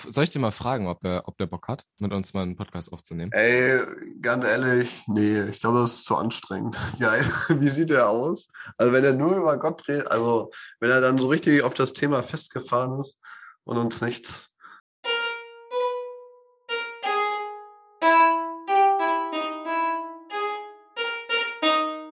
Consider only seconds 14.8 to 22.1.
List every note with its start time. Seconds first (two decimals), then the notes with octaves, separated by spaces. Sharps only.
15.05 A#4
15.72 B4
16.69 A#4
17.03 G#4
18.02 E4
18.68 G4
19.00 E4
19.33 D#4
19.65 E4
20.31 G#4
20.97 A#4
21.29 A#4
21.62 D#4